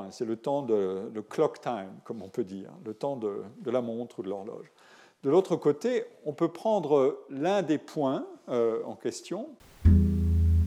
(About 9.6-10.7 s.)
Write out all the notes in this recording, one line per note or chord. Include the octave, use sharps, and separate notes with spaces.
E2 G3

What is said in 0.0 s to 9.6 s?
un, c'est le temps de clock time, comme on peut dire, le temps de, la montre ou de l'horloge. De l'autre côté, on peut prendre l'un des points euh, en question,